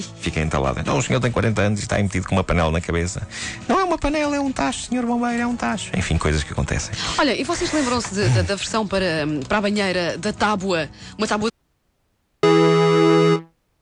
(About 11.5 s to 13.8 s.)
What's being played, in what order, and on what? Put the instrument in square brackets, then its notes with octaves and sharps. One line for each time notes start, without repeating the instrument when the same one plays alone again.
[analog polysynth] E3 [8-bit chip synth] G#4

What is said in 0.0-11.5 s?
Fiquei entalado. Então o senhor tem 40 anos e está aí metido com uma panela na cabeça. Não é uma panela, é um tacho, senhor bombeiro, é um tacho. Enfim, coisas que acontecem. Olha, e vocês lembram-se da, versão para, hum, para a banheira da tábua, uma tábua